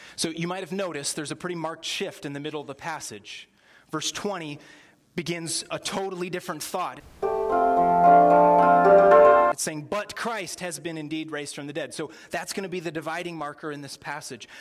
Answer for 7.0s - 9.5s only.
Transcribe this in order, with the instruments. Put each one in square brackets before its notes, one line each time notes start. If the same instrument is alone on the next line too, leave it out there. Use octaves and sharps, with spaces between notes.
[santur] A3 G4
C4 F4
F3
A3 D4 F4
F3
C4 F4
G3 G4
G4
F4 A4
C5